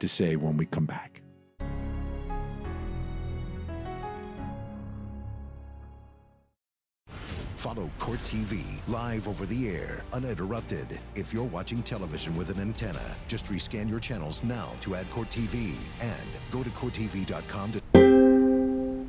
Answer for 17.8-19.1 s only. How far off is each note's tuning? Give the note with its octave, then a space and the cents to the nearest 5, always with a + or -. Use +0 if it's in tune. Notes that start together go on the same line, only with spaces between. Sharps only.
C4 +0 G4 +25 C5 -10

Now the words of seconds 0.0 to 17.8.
to say when we come back. Follow Court TV live over the air, uninterrupted. If you're watching television with an antenna, just rescan your channels now to add Court TV. And go to CourtTV.com to